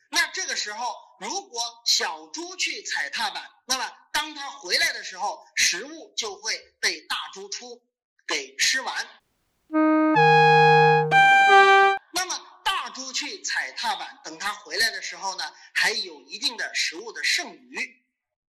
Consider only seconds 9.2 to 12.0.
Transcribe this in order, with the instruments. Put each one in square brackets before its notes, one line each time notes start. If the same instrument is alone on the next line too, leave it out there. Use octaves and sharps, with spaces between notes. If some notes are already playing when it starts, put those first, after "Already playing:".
[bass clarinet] D#4
[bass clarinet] D#3 [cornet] G#5
[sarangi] G5
[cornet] G4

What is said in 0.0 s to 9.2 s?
那这个时候，如果小猪去踩踏板，那么当它回来的时候，食物就会被大猪出给吃完。